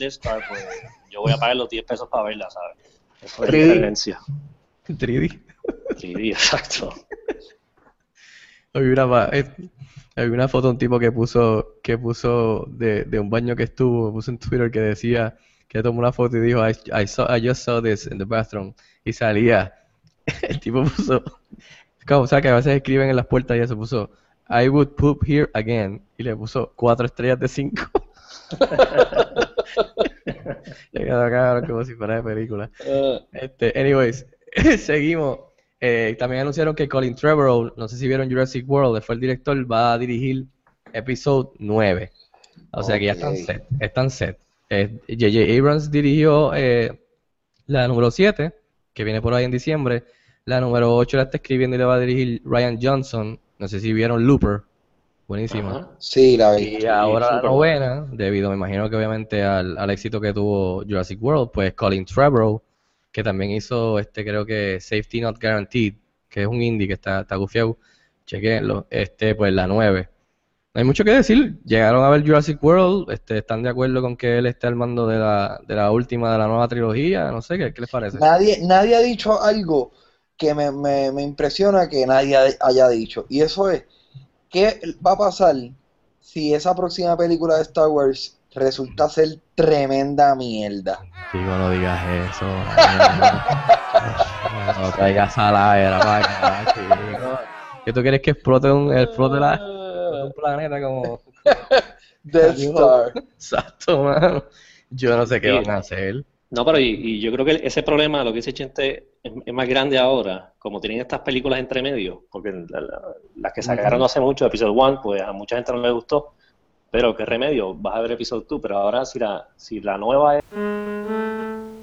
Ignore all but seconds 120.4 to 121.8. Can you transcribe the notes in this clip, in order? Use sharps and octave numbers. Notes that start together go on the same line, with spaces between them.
G#3
A3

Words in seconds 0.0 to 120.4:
Death Star, pues yo voy a pagar los 10 pesos para verla, ¿sabes? Eso es 3D. diferencia. 3D. 3D, exacto. Hay una, hay una foto de un tipo que puso, que puso de, de un baño que estuvo, puso en Twitter que decía, que tomó una foto y dijo, I, I saw, I just saw this in the bathroom. Y salía, el tipo puso, o sea que a veces escriben en las puertas y eso puso, I would poop here again. Y le puso cuatro estrellas de cinco. Le quedó cabrón como si fuera de película. Este, anyways, seguimos. Eh, también anunciaron que Colin Trevorrow, no sé si vieron Jurassic World, fue el director, va a dirigir Episode 9. O sea que ya están set. Están set. Eh, J.J. Abrams dirigió eh, la número 7, que viene por ahí en diciembre. La número 8 la está escribiendo y le va a dirigir Ryan Johnson. No sé si vieron Looper. Buenísima. Ajá. Sí, la vi. Y ahora la novena, debido me imagino que obviamente al, al éxito que tuvo Jurassic World, pues Colin Trevorrow, que también hizo este creo que Safety Not Guaranteed, que es un indie que está, está gufiado, chequenlo, este pues la nueve. No hay mucho que decir, llegaron a ver Jurassic World, este, están de acuerdo con que él esté al mando de la, de la última de la nueva trilogía, no sé, ¿qué, qué les parece? Nadie, nadie ha dicho algo que me, me, me impresiona que nadie haya dicho. Y eso es, ¿qué va a pasar si esa próxima película de Star Wars resulta ser tremenda mierda? Chico, no digas eso. No, no traigas a la era para acá, chico. ¿Qué tú quieres que explote un, explote la, explote un planeta como... Death. Star. Exacto, mano. Yo no sé qué Sí. van a hacer. No, pero y, y yo creo que ese problema, lo que dice Chente, es, es más grande ahora, como tienen estas películas entre medio, porque la- la- las que sacaron no hace mucho, Episode 1, pues a mucha gente no le gustó, pero qué remedio, vas a ver Episode 2, pero ahora si la, si la nueva